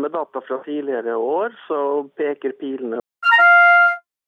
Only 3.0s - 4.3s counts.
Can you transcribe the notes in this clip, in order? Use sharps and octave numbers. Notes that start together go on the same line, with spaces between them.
F6
A#5
F5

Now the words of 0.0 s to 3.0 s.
med data fra tidligere år, så peker pilene